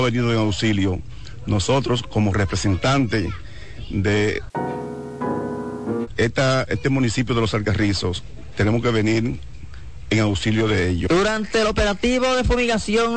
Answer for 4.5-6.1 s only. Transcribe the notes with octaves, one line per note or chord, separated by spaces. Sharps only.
D#2 C#3 F#3 B3 F#5 A#5
D#2 C#3 F#3 B3 G#5 B5
A#2 A#3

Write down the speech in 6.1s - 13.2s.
esta, este municipio de los Alcarrizos, tenemos que venir en auxilio de ellos. Durante el operativo de fumigación,